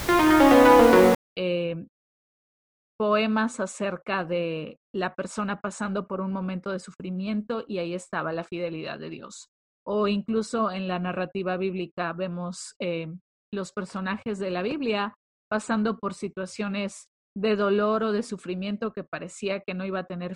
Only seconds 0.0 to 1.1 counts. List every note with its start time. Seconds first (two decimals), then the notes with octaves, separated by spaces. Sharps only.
0.09 F4
0.19 D#4
0.30 D#4
0.40 C#4
0.51 B3
0.65 B3
0.79 A#3
0.93 F#3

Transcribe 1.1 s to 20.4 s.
eh, poemas acerca de la persona pasando por un momento de sufrimiento y ahí estaba la fidelidad de Dios. O incluso en la narrativa bíblica vemos eh, los personajes de la Biblia pasando por situaciones de dolor o de sufrimiento que parecía que no iba a tener